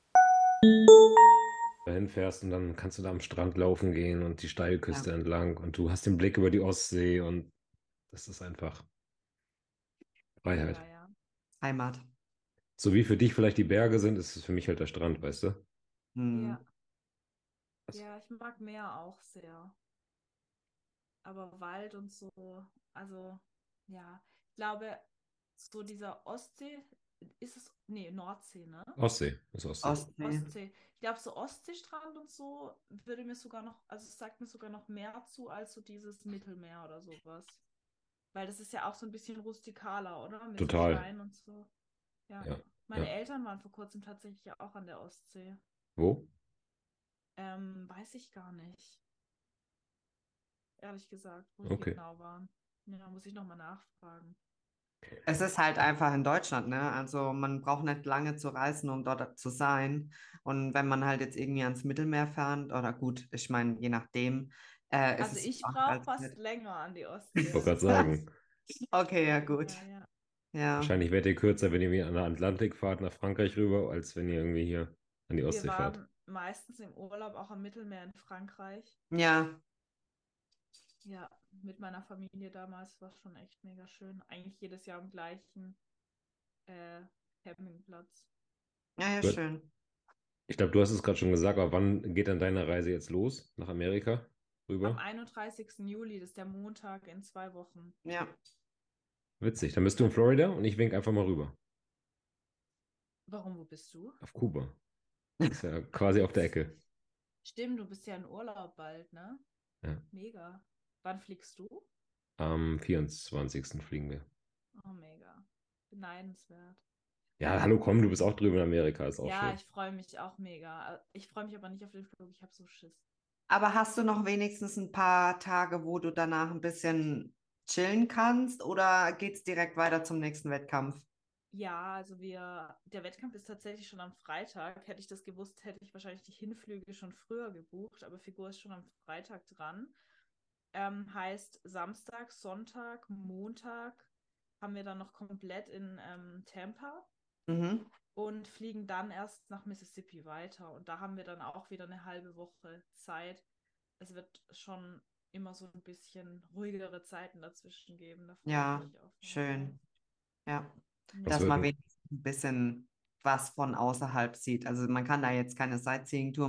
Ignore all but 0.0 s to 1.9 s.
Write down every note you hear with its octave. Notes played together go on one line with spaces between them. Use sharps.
F#5
A3
A4
A#5